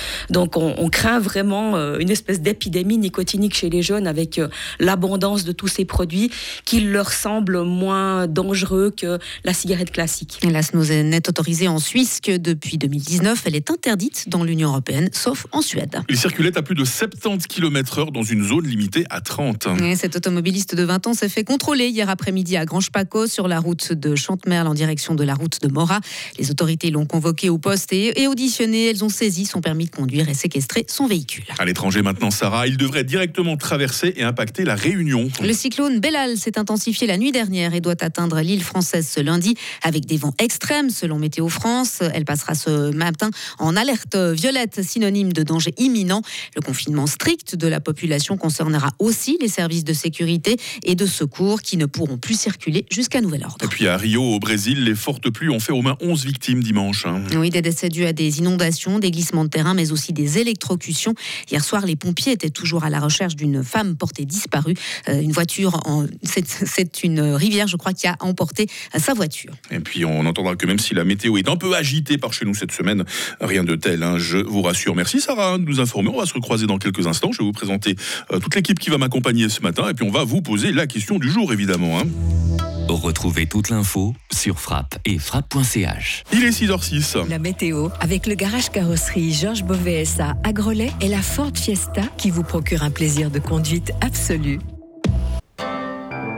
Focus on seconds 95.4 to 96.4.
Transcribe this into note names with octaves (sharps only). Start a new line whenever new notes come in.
G3 A3 C4
C2 D7
A2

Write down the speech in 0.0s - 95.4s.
Donc, on, craint vraiment euh, une espèce d'épidémie nicotinique chez les jeunes avec euh, l'abondance de tous ces produits qui leur semblent moins dangereux que la cigarette classique. La snus n'est autorisée en Suisse que depuis 2019. Elle est interdite dans l'Union européenne, sauf en Suède. Il circulait à plus de 70 km/h dans une zone limitée à 30. Et cet automobiliste de 20 ans s'est fait contrôler hier après-midi à Grange-Paco sur la route de Chantemerle en direction de la route de Mora. Les autorités l'ont convoqué au poste et auditionné. Elles ont saisi son permis de conduire et séquestré son véhicule. À l'étranger maintenant, Sarah, il devrait directement traverser et impacter la Réunion. Le cyclone Bellal s'est intensifié la nuit dernière et doit atteindre l'île française ce lundi avec des vents extrêmes selon Météo France. Elle passera ce matin en alerte violette, synonyme de danger imminent. Le confinement strict de la population concernera aussi les services de sécurité et de secours qui ne pourront plus circuler jusqu'à nouvel ordre. Et puis à Rio, au Brésil, les fortes pluies ont fait au moins 11 victimes dimanche. Hein. Oui, des décès dus à des inondations, des glissements de terrain, mais aussi des électrocutions. Hier soir, les pompiers étaient toujours à la recherche d'une femme portée disparue. Euh, une voiture, en... c'est une rivière, je crois, qui a emporté sa voiture. Et puis on entendra que même si la météo est un peu agitée par chez nous cette semaine, rien de tel, hein, je vous rassure. Merci Sarah de nous informer. On va se recroiser dans quelques instants. Je vais vous présenter euh, toute l'équipe qui va m'accompagner ce matin et puis on va vous poser la question du jour évidemment. Hein. Retrouvez toute l'info sur frappe et frappe.ch. Il est 6h06. La météo avec le garage carrosserie Georges Beauvais à Grelais et la Ford Fiesta qui vous procure un plaisir de conduite absolu.